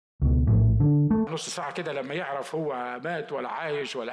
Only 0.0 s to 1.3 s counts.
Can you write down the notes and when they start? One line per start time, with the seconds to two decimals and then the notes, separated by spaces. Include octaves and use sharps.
0.22 C#2 B2
0.47 A#1 A2
0.80 D3
1.11 A3